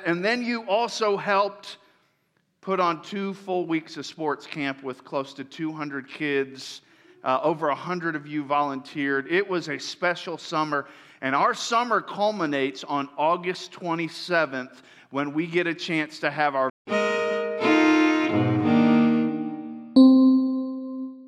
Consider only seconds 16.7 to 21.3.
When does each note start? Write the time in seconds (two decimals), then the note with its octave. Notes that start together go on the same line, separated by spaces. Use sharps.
16.88 G#3 A#4 D#5
17.59 D#4 F4 A4
18.31 G#2 B2
18.63 D#3 A#3 D4
19.96 C4